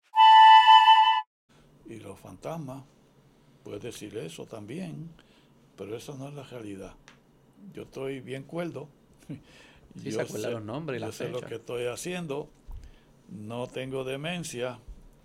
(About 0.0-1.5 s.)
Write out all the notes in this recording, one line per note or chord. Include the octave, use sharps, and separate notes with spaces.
A5 B5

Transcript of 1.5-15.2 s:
y los fantasmas. Puede decir eso también, pero eso no es la realidad. Yo estoy bien cuerdo. yo se sé, los nombres y yo sé lo que estoy haciendo. No tengo demencia